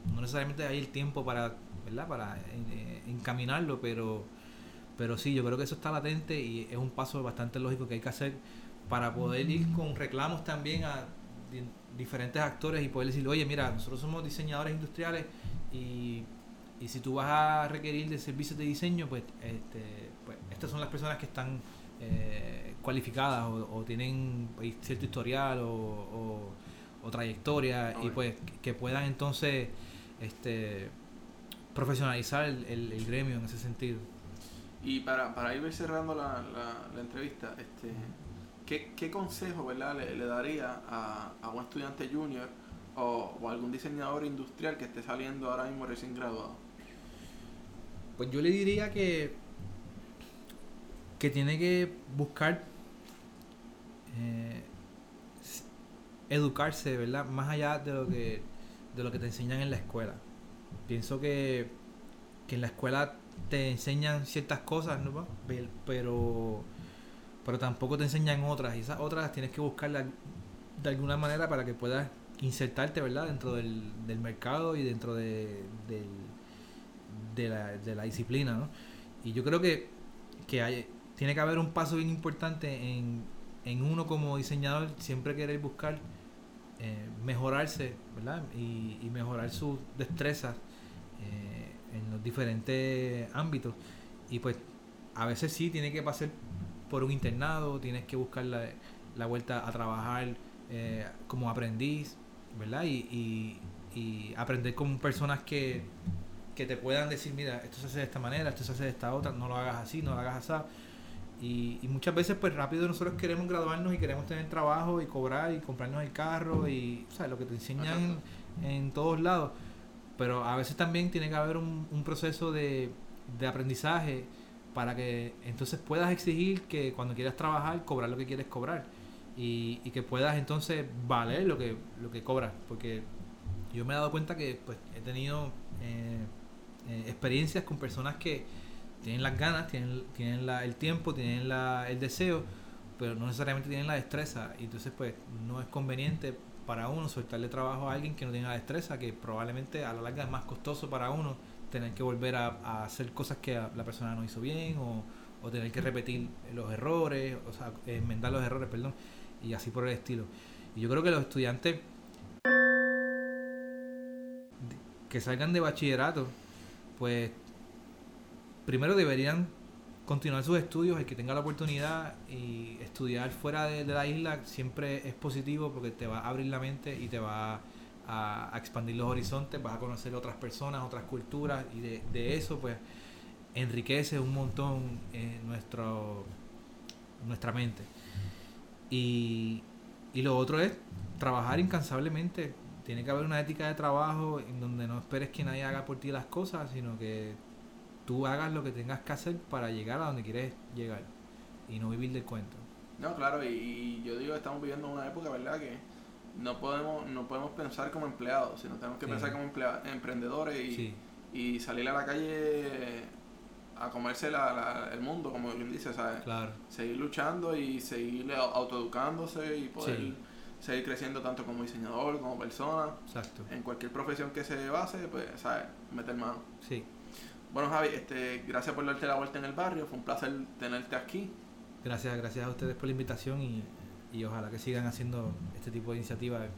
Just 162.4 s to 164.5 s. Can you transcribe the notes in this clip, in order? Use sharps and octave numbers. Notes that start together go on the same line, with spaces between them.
B3 C5 A6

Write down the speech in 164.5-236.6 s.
que salgan de bachillerato, pues primero deberían continuar sus estudios, el que tenga la oportunidad y estudiar fuera de, de la isla siempre es positivo porque te va a abrir la mente y te va a, expandir los horizontes, vas a conocer otras personas, otras culturas y de, de eso pues enriquece un montón eh, nuestro, nuestra mente. Y, y lo otro es trabajar incansablemente. Tiene que haber una ética de trabajo en donde no esperes que nadie haga por ti las cosas, sino que tú hagas lo que tengas que hacer para llegar a donde quieres llegar y no vivir del cuento. No, claro, y, y yo digo estamos viviendo una época, ¿verdad? Que no podemos no podemos pensar como empleados, sino tenemos que Sí. pensar como emplea- emprendedores y, Sí, y salir a la calle a comerse la- la- el mundo, como bien dice, ¿sabes? claro. Seguir luchando y seguir au- autoeducándose y poder Sí. seguir creciendo tanto como diseñador, como persona. Exacto. En cualquier profesión que se base, pues, ¿sabes? Meter mano. Sí. Bueno, Javi, este, gracias por darte la vuelta en el barrio. Fue un placer tenerte aquí. Gracias, gracias a ustedes por la invitación y, y ojalá que sigan haciendo este tipo de iniciativas